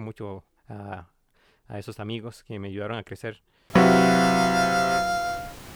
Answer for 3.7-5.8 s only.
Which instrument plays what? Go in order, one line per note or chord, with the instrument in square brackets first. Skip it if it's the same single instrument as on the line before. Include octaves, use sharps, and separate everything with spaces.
[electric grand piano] C3 [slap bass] F#3 [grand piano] E4 F#4 B4 [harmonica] F5